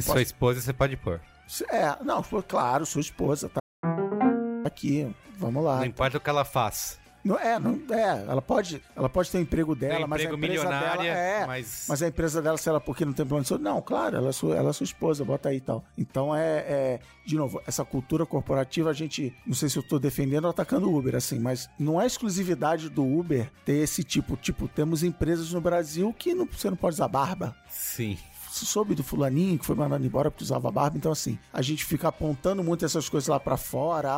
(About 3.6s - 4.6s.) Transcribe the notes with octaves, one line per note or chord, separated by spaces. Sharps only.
E3
G3
G#3
C4
A#3